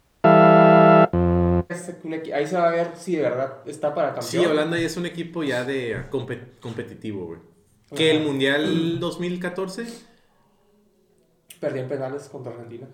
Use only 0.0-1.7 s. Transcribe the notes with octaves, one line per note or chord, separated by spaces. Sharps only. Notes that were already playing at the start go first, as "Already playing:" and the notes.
E3 G3 A4 E5 F5
F2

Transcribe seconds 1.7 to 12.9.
es un equi- Ahí se va a ver si de verdad está para campeón. Sí, Holanda ya es un equipo ya de compe- competitivo, güey. Que el mundial 2014, Perdió en penales contra Argentina.